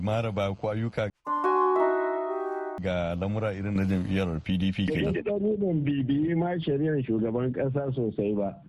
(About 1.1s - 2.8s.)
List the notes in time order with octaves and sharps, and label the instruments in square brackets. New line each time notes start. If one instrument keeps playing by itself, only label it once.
[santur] D4 [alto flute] C6
[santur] F#4 G#5
[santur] D#4 E5 [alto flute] E4
[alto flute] G4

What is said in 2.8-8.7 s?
ga lamura irin na jam'iyyar pdp kenan. Ni ban bibiyi ma shari'ar shugaban kasa sosai ba.